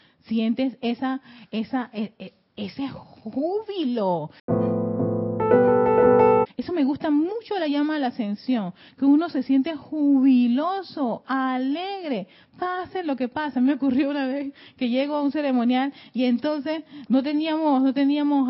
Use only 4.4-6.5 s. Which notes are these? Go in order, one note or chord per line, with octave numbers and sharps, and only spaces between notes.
A2 F3 B3
A2 F3 B3
A4
B2 G3 B3 B4
A4
A4
B4
B2 G3 B3 A4
A4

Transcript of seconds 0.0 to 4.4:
Sientes esa, esa, eh, eh, ese júbilo.